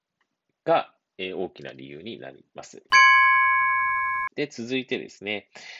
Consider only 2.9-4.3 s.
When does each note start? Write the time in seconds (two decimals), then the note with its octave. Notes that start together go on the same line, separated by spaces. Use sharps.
2.92 C6 G#6 C#7 D7